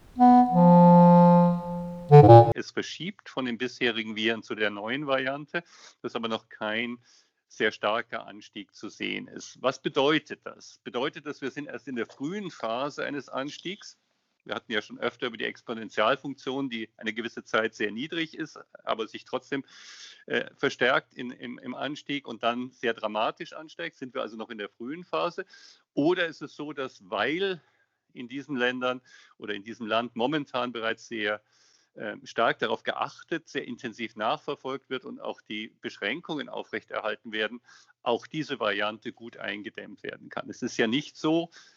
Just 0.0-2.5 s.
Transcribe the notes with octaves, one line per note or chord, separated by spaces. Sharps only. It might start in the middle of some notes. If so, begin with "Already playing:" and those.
B3
F3
D3
G#2
A#2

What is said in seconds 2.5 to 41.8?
es verschiebt von den bisherigen Viren zu der neuen Variante, dass aber noch kein sehr starker Anstieg zu sehen ist. Was bedeutet das? Bedeutet das, wir sind erst in der frühen Phase eines Anstiegs? Wir hatten ja schon öfter über die Exponentialfunktion, die eine gewisse Zeit sehr niedrig ist, aber sich trotzdem äh, verstärkt in, im, im Anstieg und dann sehr dramatisch ansteigt. Sind wir also noch in der frühen Phase? Oder ist es so, dass weil in diesen Ländern oder in diesem Land momentan bereits sehr äh, stark darauf geachtet, sehr intensiv nachverfolgt wird und auch die Beschränkungen aufrechterhalten werden, auch diese Variante gut eingedämmt werden kann. Es ist ja nicht so,